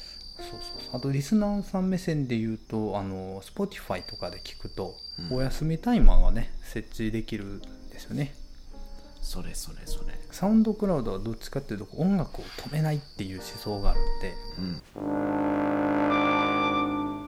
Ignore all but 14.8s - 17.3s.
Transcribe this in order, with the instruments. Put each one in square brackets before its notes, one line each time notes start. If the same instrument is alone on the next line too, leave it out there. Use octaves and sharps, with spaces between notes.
[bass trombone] G#1 [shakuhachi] D4
[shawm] D6